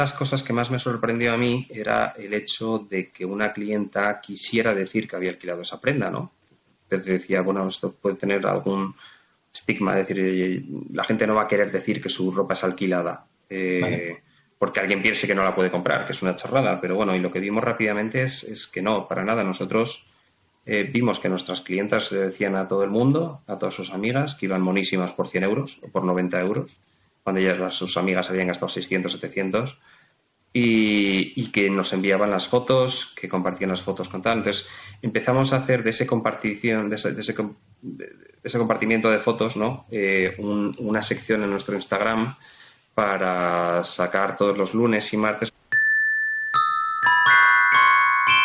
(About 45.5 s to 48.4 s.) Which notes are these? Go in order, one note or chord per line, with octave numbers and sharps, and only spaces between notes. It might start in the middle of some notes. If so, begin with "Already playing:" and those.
A6
D#6 E6
B5 G#6 A6
C#6 F#6 G6 B6 C7
C6 C#6 G#6 C#7
C6 D7 E7 G7